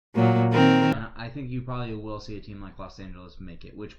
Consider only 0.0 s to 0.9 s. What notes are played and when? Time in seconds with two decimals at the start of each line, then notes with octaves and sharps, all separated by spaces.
0.15 A#2 F#3 A#3
0.52 D#3 C4 A#4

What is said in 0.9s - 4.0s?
And I think you probably will see a team like Los Angeles make it, which